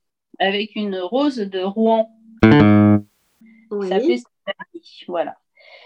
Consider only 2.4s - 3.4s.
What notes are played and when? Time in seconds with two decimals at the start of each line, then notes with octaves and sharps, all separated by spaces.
2.43 A2
2.51 D3
2.60 G#2